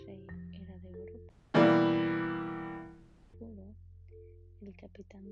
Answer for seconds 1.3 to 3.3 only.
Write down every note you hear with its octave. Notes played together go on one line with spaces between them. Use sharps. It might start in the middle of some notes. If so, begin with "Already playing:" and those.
B2 E3 G3 A#3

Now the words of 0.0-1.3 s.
rey era de oro